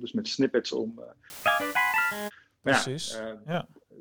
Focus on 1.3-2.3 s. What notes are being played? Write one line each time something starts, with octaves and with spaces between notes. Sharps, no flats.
D#5 F5 G#5 D6
D4 B4 D5
F#5 G#5 B5 C6
A5 B5 F6
G#3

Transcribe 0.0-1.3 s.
Dus met snippets om